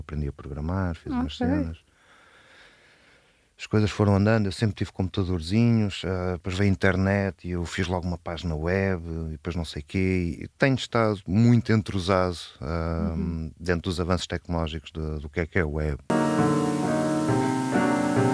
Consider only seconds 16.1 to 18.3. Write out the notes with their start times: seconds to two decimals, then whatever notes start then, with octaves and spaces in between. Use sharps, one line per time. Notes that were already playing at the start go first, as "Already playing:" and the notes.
Already playing: D3 F#3 A#3 D#4
16.39 D3
16.83 F#3 A#3 D#4
17.28 C3
17.72 F#3 A#3 D4
18.16 C3